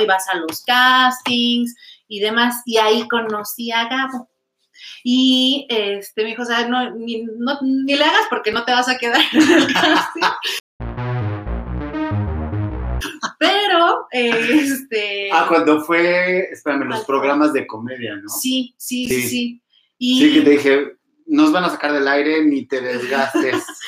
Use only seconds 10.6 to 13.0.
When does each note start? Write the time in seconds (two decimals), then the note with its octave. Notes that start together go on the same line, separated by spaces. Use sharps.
10.80 A#1
10.97 B2
11.21 G#2
11.46 A#1
11.66 B1
11.81 D3
11.93 D#4
12.11 G#2
12.26 D#2
12.52 G#2
12.70 B1